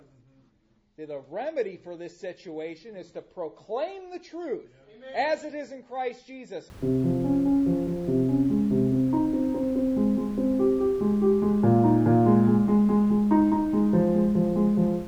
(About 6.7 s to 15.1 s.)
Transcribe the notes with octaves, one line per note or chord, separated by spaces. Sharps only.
C3
F3
C#4
C#4
F3
F3
C3
C#4
G#3
C3
C4
D#4
C4
C4
C4
G#3
G#3
C4
G4
G4
G#3
G4
G#3
A#2
D#4
A#2
G#3
G#3
G#3
G#3
G#3
D#4
D#4
G#3
F3
G#3
F3
G#3
F3